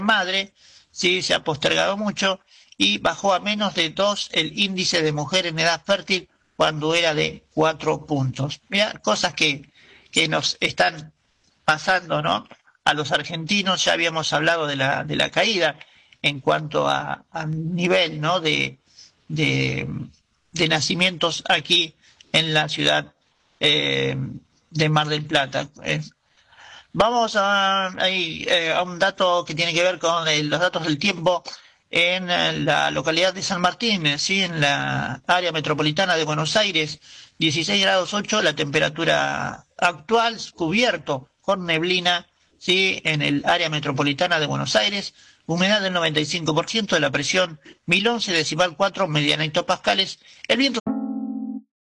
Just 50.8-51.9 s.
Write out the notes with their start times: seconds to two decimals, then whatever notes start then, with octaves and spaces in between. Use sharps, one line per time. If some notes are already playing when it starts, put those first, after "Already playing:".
50.87 A3 C4 C#4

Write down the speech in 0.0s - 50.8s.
madre sí se ha postergado mucho y bajó a menos de dos el índice de mujer en edad fértil cuando era de cuatro puntos. Mira, cosas que, que nos están pasando, ¿no? A los argentinos ya habíamos hablado de la, de la caída en cuanto a, nivel, ¿no? De, de, nacimientos aquí en la ciudad eh, de Mar del Plata. Eh, vamos a, eh, a un dato que tiene que ver con los datos del tiempo en eh, la localidad de San Martín, eh, sí, en la área metropolitana de Buenos Aires, 16 grados 8, la temperatura actual, cubierto con neblina, sí, en el área metropolitana de Buenos Aires, humedad del 95% de la presión, 1011 decimal 4 mediana hectopascales, el viento